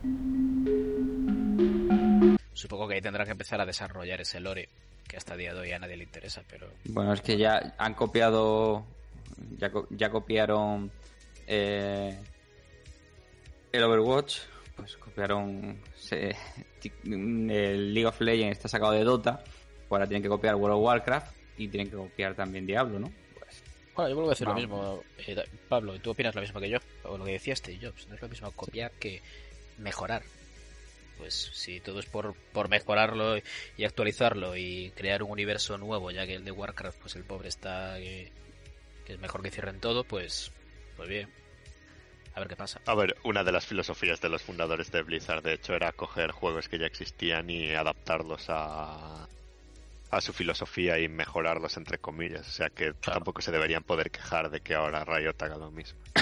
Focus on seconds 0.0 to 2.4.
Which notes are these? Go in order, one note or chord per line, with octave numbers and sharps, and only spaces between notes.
C4
C4
G#4
C4
G#3
F4
G#3
F4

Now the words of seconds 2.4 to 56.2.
Supongo que ahí tendrán que empezar a desarrollar ese lore, que hasta el día de hoy a nadie le interesa, pero... Bueno, es que ya han copiado. Ya, co- ya copiaron. eh, el Overwatch. Pues copiaron. se- el League of Legends está sacado de Dota. pues Ahora tienen que copiar World of Warcraft. Y tienen que copiar también Diablo, ¿no? Pues, Bueno, yo vuelvo a decir lo mismo, eh, Pablo, ¿tú opinas lo mismo que yo? O lo que decía Steve Jobs, no es lo mismo copiar que mejorar. Pues si todo es por, por mejorarlo y actualizarlo y crear un universo nuevo, ya que el de Warcraft, pues el pobre está que, que es mejor que cierren todo, pues, pues bien. A ver qué pasa. a ver, una de las filosofías de los fundadores de Blizzard, de hecho, era coger juegos que ya existían y adaptarlos a, a su filosofía y mejorarlos, entre comillas. O sea que tampoco se deberían poder quejar de que ahora Riot haga lo mismo.